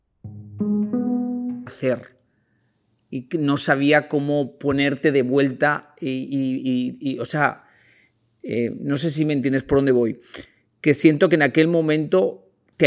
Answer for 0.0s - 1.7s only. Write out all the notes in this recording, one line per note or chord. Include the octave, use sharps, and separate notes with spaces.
G#2
G#3
B3